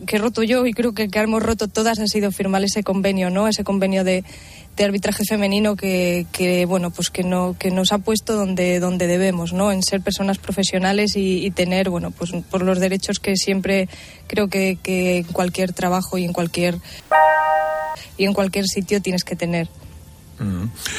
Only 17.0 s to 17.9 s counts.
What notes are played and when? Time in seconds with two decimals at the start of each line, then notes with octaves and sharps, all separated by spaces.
17.12 D#5 G5 A#5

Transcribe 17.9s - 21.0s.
y en cualquier sitio tienes que tener. Mm.